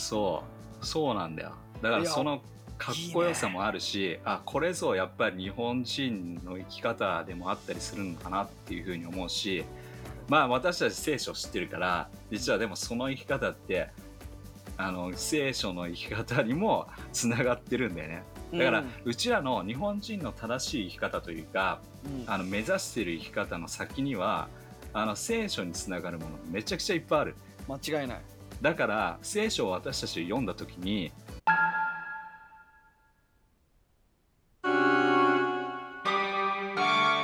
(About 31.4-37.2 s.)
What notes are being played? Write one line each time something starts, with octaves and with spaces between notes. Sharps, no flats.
A5 F6 G#6
C3 C#4 D4 F#4
G3 G4 D6 D#6
D3 A3 F#5 C#6 D6 F6